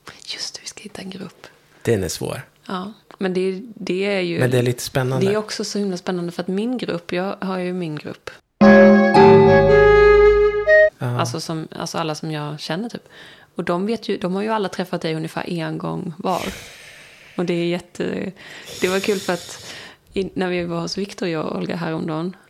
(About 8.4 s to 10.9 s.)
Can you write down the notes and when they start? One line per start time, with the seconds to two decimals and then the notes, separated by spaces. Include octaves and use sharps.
8.61 G#3 F4 G4 C#5
9.14 A2 D#3 F#3 G4 F#5 G#5 A5
9.46 G#1 C#5
9.68 G#4
10.67 D#5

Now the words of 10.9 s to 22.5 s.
Alltså, som, alltså alla som jag känner typ. Och de, vet ju, de har ju alla träffat dig ungefär en gång var. Och det är jätte... Det var kul för att när vi var hos Viktor, jag och Olga häromdagen.